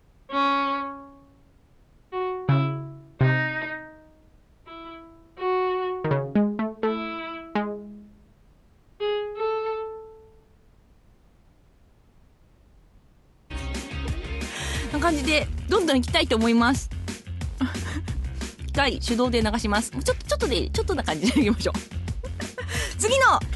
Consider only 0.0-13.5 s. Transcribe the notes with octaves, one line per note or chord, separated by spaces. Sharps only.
C#4
F#4
C#3 E4
C3 D#4
E4
F#4
D#3
C#3
G#3
A3
A3 E4
G#3
G#4
A4